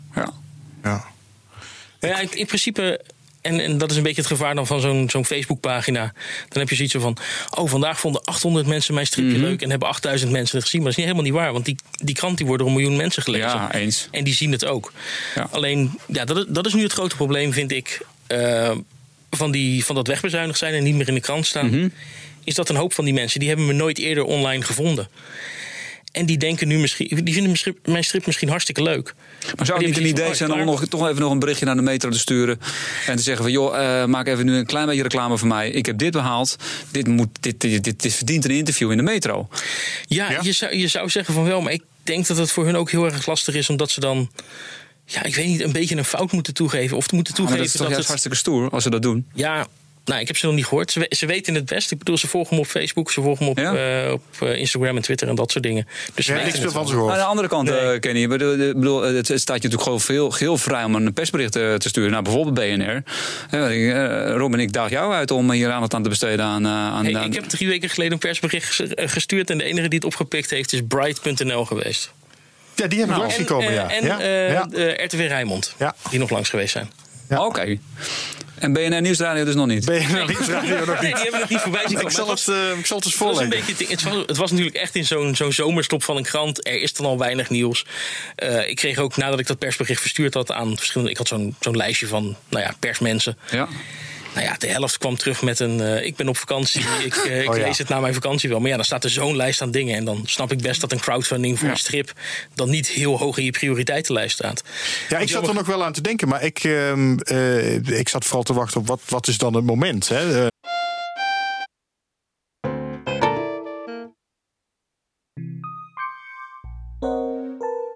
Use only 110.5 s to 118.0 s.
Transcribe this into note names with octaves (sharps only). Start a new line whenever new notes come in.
F5
G5
D2 C4
C#2 B4 C5 D#7
A#2 D3 A4 A#4 D5
E4
D5
A#3
C3 E3
D#6
C6 D6 G6 C#7
A#1
C4 A#4 C5 C#5 D#5 F#5
A#4 B4 A5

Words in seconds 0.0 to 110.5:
Ja. Ja. Ja, in, in principe en, en, dat is een beetje het gevaar dan van zo'n zo'n Facebookpagina. Dan heb je zoiets van: oh, vandaag vonden 800 mensen mijn stripje mm -hmm. leuk en hebben 8000 mensen het gezien. Maar dat is niet helemaal niet waar, want die, die krant die wordt door een miljoen mensen gelezen. Ja, eens. En die zien het ook. Ja. Alleen, ja, dat, dat is nu het grote probleem, vind ik. Uh, van, die, van dat wegbezuinigd zijn en niet meer in de krant staan. Mm -hmm. Is dat een hoop van die mensen die hebben me nooit eerder online gevonden. En die denken nu misschien, die vinden mijn strip, mijn strip misschien hartstikke leuk. Maar zou het niet een idee zijn om nog, toch even nog een berichtje naar de metro te sturen. En te zeggen van joh, uh, maak even nu een klein beetje reclame voor mij. Ik heb dit behaald. Dit, moet, dit, dit, dit, dit verdient een interview in de metro. Ja, ja, Je, zou, je zou zeggen van wel, maar ik denk dat het voor hun ook heel erg lastig is. Omdat ze dan ja, ik weet niet, een beetje een fout moeten toegeven. Of moeten toegeven ja, dat is toch dat juist het... hartstikke stoer als ze dat doen. Ja, nou, ik heb ze nog niet gehoord. Ze, ze weten het best. Ik bedoel, ze volgen hem op Facebook, ze volgen hem op, ja? uh, op Instagram en Twitter en dat soort dingen. Dus ja, niks van ze gehoord. Aan de andere kant, nee. uh, Kenny, ik bedoel, het staat je natuurlijk gewoon veel, heel vrij om een persbericht uh, te sturen naar bijvoorbeeld BNR. Rob en ik daag jou uit om hier aandacht aan te besteden aan. aan, hey, aan... Ik heb drie weken geleden een persbericht gestuurd en de enige die het opgepikt heeft is Bright.nl geweest. Ja, die hebben nou, langs gekomen, ja. En ja? ja. RTV Rijnmond, ja. die nog langs geweest zijn. Ja. Oké. Okay. En BNR Nieuwsradio dus nog niet? BNR Nieuwsradio nog niet. Nee, die hebben het niet voorbij zien ik, zal het, uh, ik zal het eens. Het was, een beetje, het, was, het was natuurlijk echt in zo'n zo'n zomerstop van een krant. Er is dan al weinig nieuws. Uh, ik kreeg ook nadat ik dat persbericht verstuurd had aan verschillende... Ik had zo'n zo'n lijstje van nou ja, persmensen. Ja. Nou ja, de helft kwam terug met een. Uh, ik ben op vakantie. Ik, uh, ik oh, ja. lees het na mijn vakantie wel. Maar ja, dan staat er zo'n lijst aan dingen. En dan snap ik best dat een crowdfunding voor ja. een strip. dan niet heel hoog in je prioriteitenlijst staat. Ja, ik zat er nog wel aan te denken. Maar ik, uh, ik zat vooral te wachten op wat, wat is dan het moment. Hè?